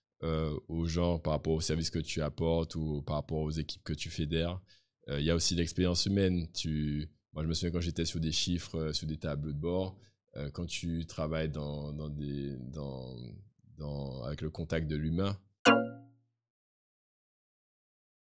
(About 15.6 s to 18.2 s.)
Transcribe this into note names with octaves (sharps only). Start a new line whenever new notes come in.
A#2 C#4 B4 F5 F6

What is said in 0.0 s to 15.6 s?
euh, aux gens par rapport aux services que tu apportes ou par rapport aux équipes que tu fédères. Euh, Il y a aussi l'expérience humaine. Moi, je me souviens quand j'étais sur des chiffres, sur des tableaux de bord, quand tu travailles avec le contact de l'humain,